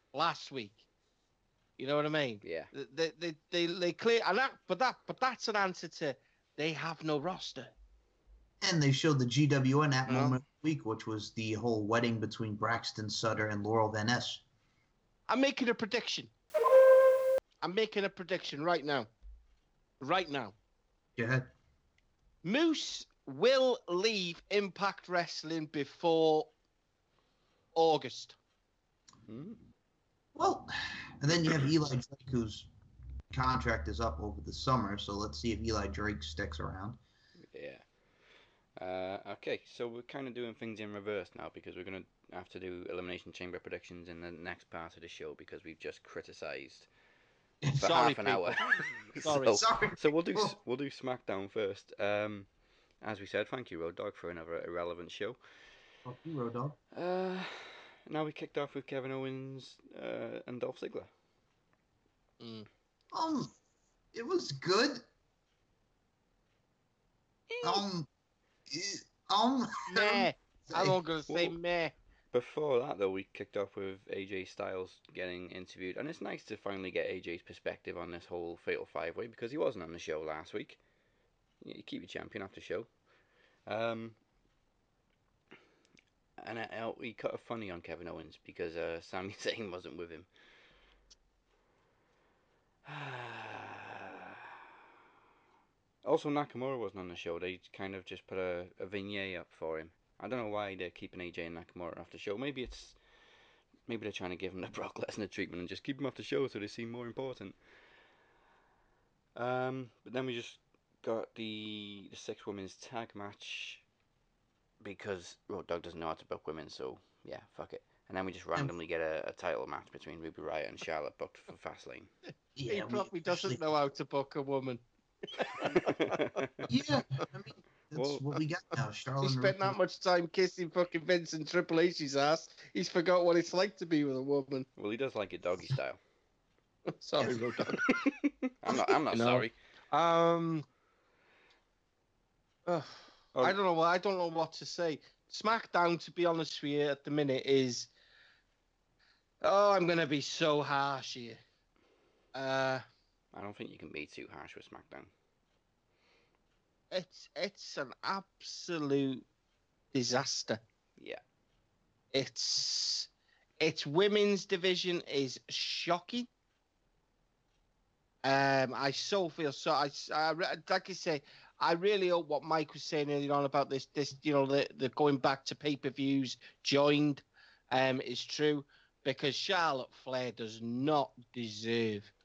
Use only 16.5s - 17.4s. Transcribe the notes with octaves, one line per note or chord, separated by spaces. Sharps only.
D#5
A#4
C6
C5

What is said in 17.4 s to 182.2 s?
I'm making a prediction right now. Right now. Go ahead. Moose will leave Impact Wrestling before August. Hmm. Well, and then you have Eli Drake, whose contract is up over the summer. So let's see if Eli Drake sticks around. Yeah. Uh, okay, so we're kind of doing things in reverse now because we're going to have to do Elimination Chamber predictions in the next part of the show because we've just criticised for Sorry, half an people. hour. Sorry. so, Sorry. so we'll do we'll do SmackDown first. Um, as we said, thank you, Road Dogg, for another irrelevant show. Fuck you, Road Dogg. Uh, now we kicked off with Kevin Owens uh, and Dolph Ziggler. Mm. Um, it was good. Um, um. Meh. I'm say- not gonna say Well- meh. Before that, though, we kicked off with AJ Styles getting interviewed, and it's nice to finally get AJ's perspective on this whole Fatal Five Way because he wasn't on the show last week. You you keep your champion after show. Um, and uh, we cut a funny on Kevin Owens because uh, Sami Zayn wasn't with him. also, Nakamura wasn't on the show. They kind of just put a, a vignette up for him. I don't know why they're keeping AJ and Nakamura off the show. Maybe it's maybe they're trying to give him the Brock Lesnar treatment and just keep him off the show so they seem more important. Um, but then we just got the the six women's tag match because Road Dogg doesn't know how to book women, so yeah, fuck it. And then we just randomly get a, a title match between Ruby Riott and Charlotte booked for Fastlane. he we probably doesn't know how to book a woman. Yeah, I mean that's Well, what we got now. Charlotte. He spent that much time kissing fucking Vince and Triple H's ass. He's forgot what it's like to be with a woman. well, he does like it doggy style. Sorry, Road Dogg. I'm not. I'm not No. sorry. Um, ugh, Oh. I don't know what I don't know what to say. SmackDown, to be honest with you, at the minute is. Oh, I'm gonna be so harsh here. Uh, I don't think you can be too harsh with SmackDown. it's it's an absolute disaster. Yeah. It's its women's division is shocking. Um, I so feel so. I, I like I say, I really hope what Mike was saying earlier on about this, this, you know, the, the going back to pay per views joined, um, is true because Charlotte Flair does not deserve.